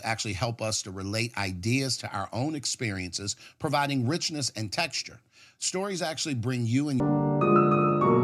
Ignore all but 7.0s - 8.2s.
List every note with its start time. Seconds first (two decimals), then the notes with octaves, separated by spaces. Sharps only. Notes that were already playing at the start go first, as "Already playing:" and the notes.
Already playing: D3 G3 A#3 D4
7.40 D3 F3 G#3 D#6
7.56 E6
7.71 D#6
8.01 B2 F#3 A#3 C#6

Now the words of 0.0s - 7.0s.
actually help us to relate ideas to our own experiences, providing richness and texture. Stories actually bring you and